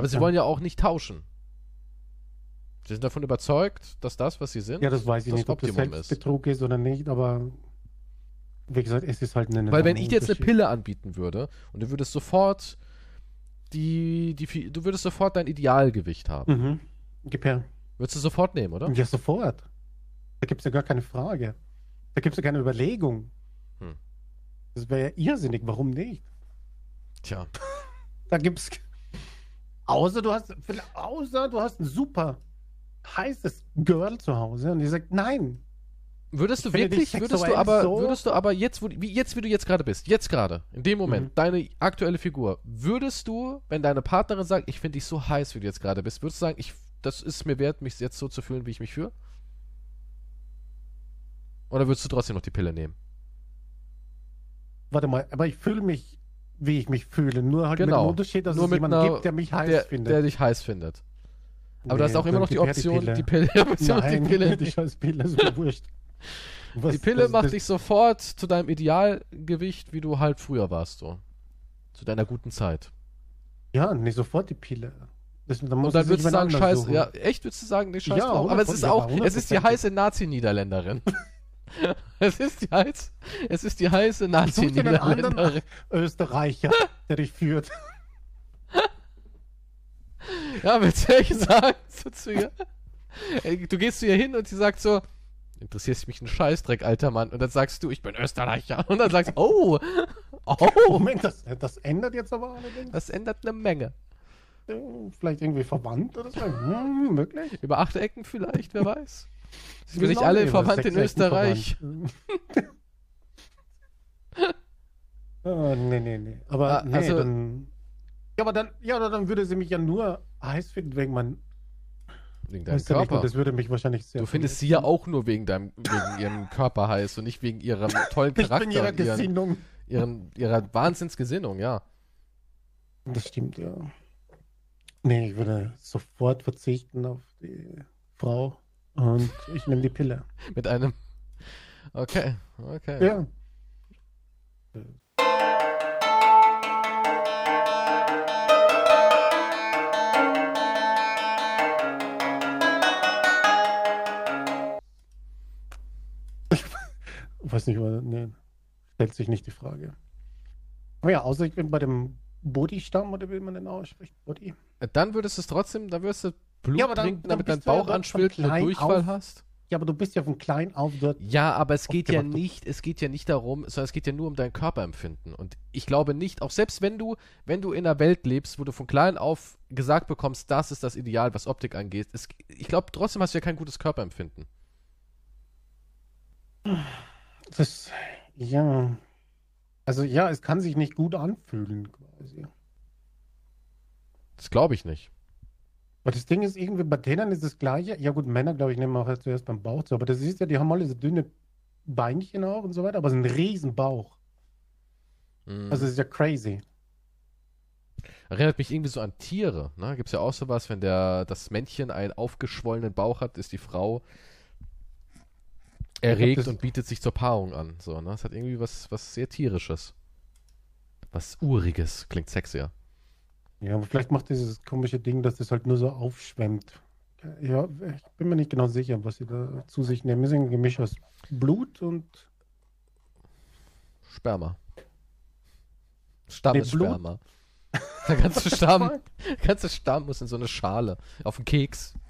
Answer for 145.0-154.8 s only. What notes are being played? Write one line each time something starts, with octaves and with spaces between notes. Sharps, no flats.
A3 C5
D#3
D#3
D#3
A3 A4
A3
A3
A3
A3
D#3
A3
D#3
A3
D#3
D#3
A3
A3 D#5
D#3 E5
E5
A3 D#5
A3 D#5
A3 E4
A3
D#3
A3
D#3 C#4
D#3
A3
A3
A3
A3
A3
D#3
C#3
G#3
C#3
C#3
G#3 E4
G#3 F#4
G#3 F#4
G#3 F#4
G#3 G#4
G#3
G#3
G#3
C#3
G#3